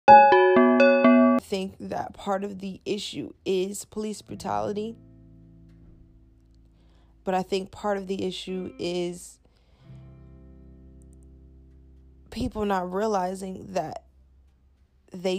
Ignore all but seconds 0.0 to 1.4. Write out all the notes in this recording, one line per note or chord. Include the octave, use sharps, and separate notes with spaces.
C#5 G#5
F#4
B3
C#5
B3